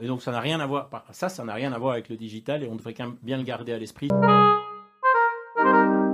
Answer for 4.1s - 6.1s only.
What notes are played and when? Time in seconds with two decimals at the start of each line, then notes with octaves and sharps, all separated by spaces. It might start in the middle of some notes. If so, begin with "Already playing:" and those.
Already playing: C#2 C3 G3
4.22 A#4
4.28 G#4
5.04 C5
5.14 A#4
5.56 D#3 G3 C4 D#4 G4 A#4
5.64 C5
5.72 A#4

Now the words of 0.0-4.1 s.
Et donc ça n'a rien à voir. Ça, ça n'a rien à voir avec le digital et on devrait quand même bien le garder à l'esprit.